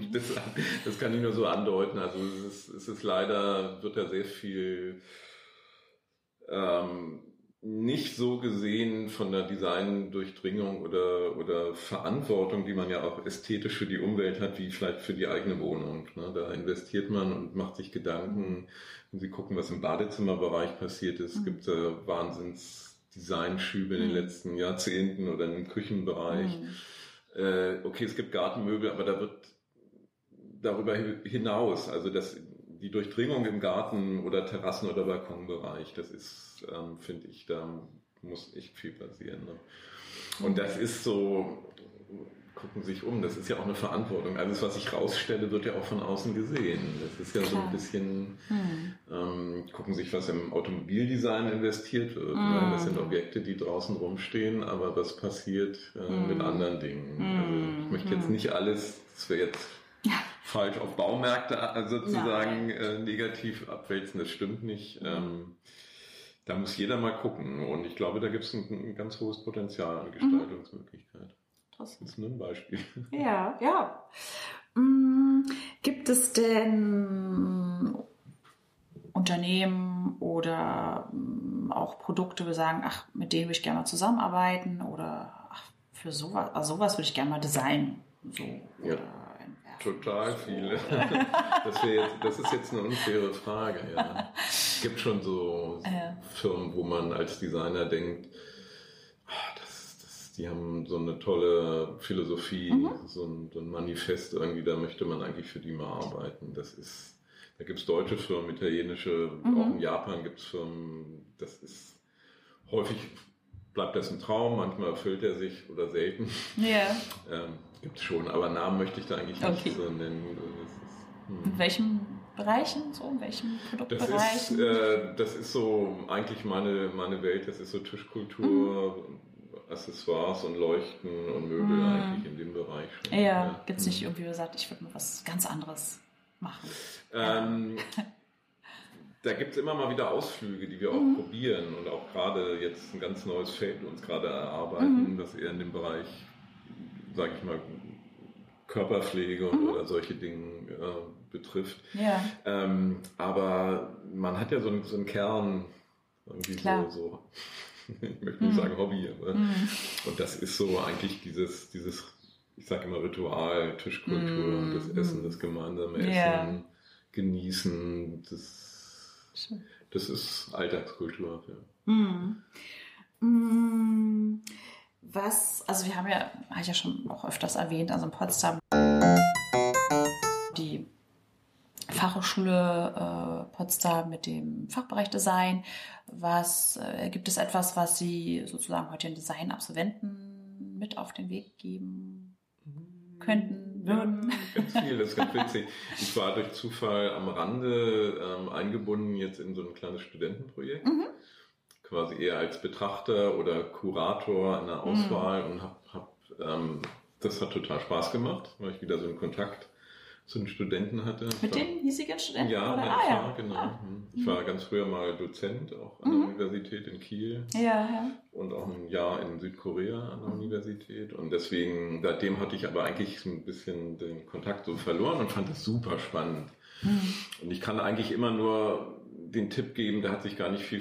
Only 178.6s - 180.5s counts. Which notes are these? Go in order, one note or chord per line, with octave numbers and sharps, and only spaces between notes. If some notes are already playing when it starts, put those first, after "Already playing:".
D2
F2
F5
B5
B2
C5
D3
A#5
A4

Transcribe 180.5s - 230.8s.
die Fachhochschule äh, Potsdam mit dem Fachbereich Design. Was äh, gibt es etwas, was Sie sozusagen heute den Design-Absolventen mit auf den Weg geben könnten, würden? Ja, ganz viel, das ist ganz witzig. Ich war durch Zufall am Rande ähm, eingebunden jetzt in so ein kleines Studentenprojekt. Mhm. Quasi eher als Betrachter oder Kurator in der Auswahl mhm. und habe hab, ähm, das hat total Spaß gemacht, weil ich wieder so einen Kontakt zu den Studenten hatte. Mit war, den hiesigen Studenten? Ja, oder? Ah, ja. genau. Ah. Mhm. Ich war ganz früher mal Dozent, auch an der mhm. Universität in Kiel. Ja, ja. Und auch ein Jahr in Südkorea an der mhm. Universität. Und deswegen, seitdem hatte ich aber eigentlich so ein bisschen den Kontakt so verloren und fand das super spannend. Mhm. Und ich kann eigentlich immer nur den Tipp geben, da hat sich gar nicht viel